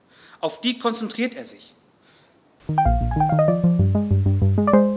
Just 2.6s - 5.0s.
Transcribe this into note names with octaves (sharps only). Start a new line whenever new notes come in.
D#3
G5
A#1 F5
A#1
G#5
D#3 G5
D#3 F5
D#5
F3 D5
F3
G2
G#3
G2
G2
G2
G#3
D5
G#3 C5